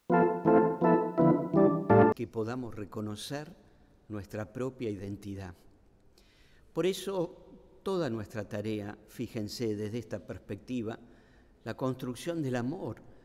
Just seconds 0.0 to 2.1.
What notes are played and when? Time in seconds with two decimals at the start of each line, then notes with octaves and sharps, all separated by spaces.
0.10 F3 B3 F4 A4
0.45 E3 A3 C4 F4 A4
0.81 F3 B3 E4 A4
1.18 D3 F3 B3 E4
1.54 E3 G3 D4
1.90 A2 G3 D4 F4 A4